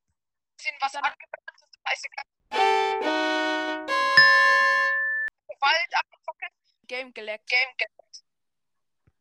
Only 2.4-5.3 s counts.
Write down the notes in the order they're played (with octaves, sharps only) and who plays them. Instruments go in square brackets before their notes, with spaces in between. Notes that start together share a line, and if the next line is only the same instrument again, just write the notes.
[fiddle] G4 A4
D#4 F#4
C#5 C6
[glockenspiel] A6